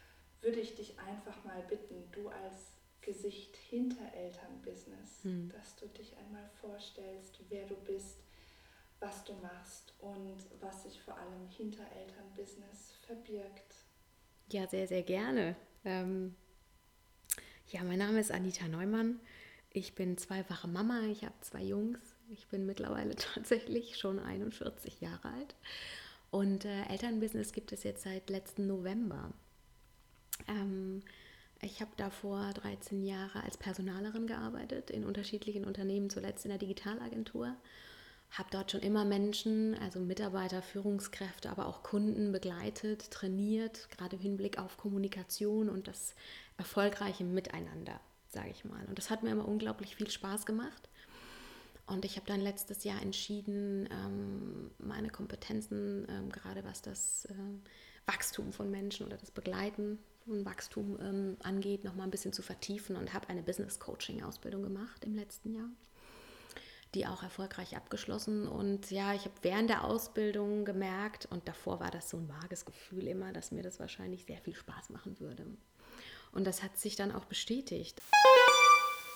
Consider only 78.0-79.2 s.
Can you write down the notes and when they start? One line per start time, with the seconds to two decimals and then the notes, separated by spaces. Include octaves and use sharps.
78.13 G#5
78.25 C5
78.36 B4
78.48 D6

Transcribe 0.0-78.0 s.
würde ich dich einfach mal bitten, du als Gesicht hinter Elternbusiness, hm. dass du dich einmal vorstellst, wer du bist, was du machst und was sich vor allem hinter Elternbusiness verbirgt. Ja, sehr, sehr gerne. Ähm, ja, mein Name ist Anita Neumann. Ich bin zweifache Mama, ich habe zwei Jungs. Ich bin mittlerweile tatsächlich schon 41 Jahre alt. Und äh, Elternbusiness gibt es jetzt seit letzten November. Ähm, ich habe davor 13 Jahre als Personalerin gearbeitet in unterschiedlichen Unternehmen, zuletzt in der Digitalagentur. habe dort schon immer Menschen, also Mitarbeiter, Führungskräfte, aber auch Kunden begleitet, trainiert, gerade im Hinblick auf Kommunikation und das erfolgreiche Miteinander, sage ich mal. Und das hat mir immer unglaublich viel Spaß gemacht. Und ich habe dann letztes Jahr entschieden, ähm, meine Kompetenzen, ähm, gerade was das äh, Wachstum von Menschen oder das Begleiten von Wachstum ähm, angeht, noch mal ein bisschen zu vertiefen und habe eine Business Coaching Ausbildung gemacht im letzten Jahr die auch erfolgreich abgeschlossen. Und ja, ich habe während der Ausbildung gemerkt, und davor war das so ein vages Gefühl immer, dass mir das wahrscheinlich sehr viel Spaß machen würde. Und das hat sich dann auch bestätigt.